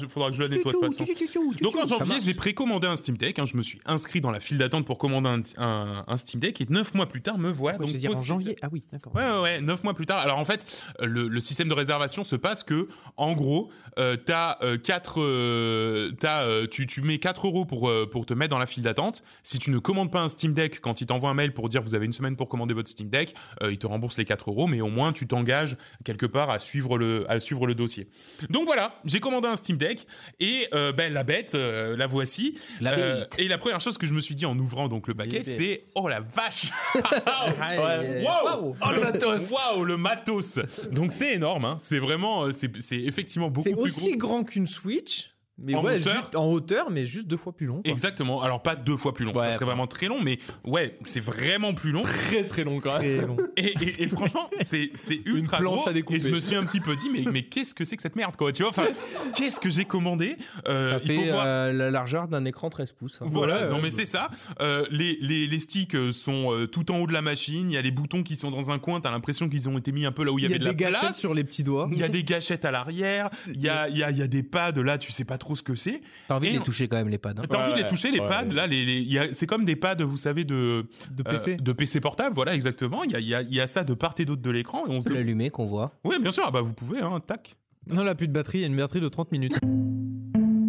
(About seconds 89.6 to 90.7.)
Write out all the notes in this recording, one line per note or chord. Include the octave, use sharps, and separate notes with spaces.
A2 C4
A3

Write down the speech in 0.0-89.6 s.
Il faudra que je la nettoie de toute façon. Donc en janvier, j'ai précommandé un Steam Deck. hein, je me suis inscrit dans la file d'attente pour commander un, un, un Steam Deck et neuf mois plus tard, me voilà. je donc dire en janvier? Ah oui, d'accord. Ouais, ouais, ouais, neuf mois plus tard. Alors en fait, euh, le, le système de réservation se passe que, en gros, euh, t'as euh, quatre, euh, t'as, euh, tu, tu mets 4 euros euros pour euh, pour te mettre dans la file d'attente. Si tu ne commandes pas un Steam Deck, quand ils t'envoient un mail pour dire vous avez une semaine pour commander votre Steam Deck, euh, ils te remboursent les 4 euros, mais au moins tu t'engages quelque part à suivre le à suivre le dossier. Donc voilà, j'ai commandé un Steam Deck et euh, ben la bête, la voici. La et la première chose que je me suis dit en ouvrant donc le package, c'est oh la vache. Wow Oh, le matos. Waouh, le matos Donc c'est énorme, hein. c'est vraiment, c'est c'est effectivement beaucoup C'est plus aussi gros. grand qu'une Switch, mais En ouais, hauteur juste- en hauteur, mais juste deux fois plus long. quoi. Exactement. Alors pas deux fois plus long, ça Ouais, serait vraiment très long, mais ouais, c'est vraiment plus long. Très très long quand même. Très long. Et, et, et franchement, c'est c'est ultra planche gros. à découper. Et je me suis un petit peu dit, mais mais qu'est-ce que c'est que cette merde, quoi Tu vois? Enfin, qu'est-ce que j'ai commandé? Euh, Ça Il faut voir. euh, la largeur d'un écran 13 pouces. hein. Voilà, Ouais, non ouais. mais c'est ça. Euh, les, les, les sticks euh, sont tout en haut de la machine. Il y a les boutons qui sont dans un coin. T'as l'impression qu'ils ont été mis un peu là où il y Il y avait a de des la gâchettes place. sur les petits doigts. Il y a des gâchettes à l'arrière. Il y a, il y a, il y a des pads là. Tu sais pas trop ce que c'est. T'as envie Et- de les toucher quand même, les pads. hein. T'as envie de les toucher les ouais, pads ouais. là. Les, les, c'est comme des pads, vous savez, de De euh, PC. de PC portable. Voilà, exactement. Il y a, il y a, il y a ça de part et d'autre de l'écran. Et on se peut l'allumer, qu'on voit. Oui, bien sûr. Ah bah vous pouvez. Hein, tac. Non, là, plus de batterie, il y a une batterie de 30 minutes.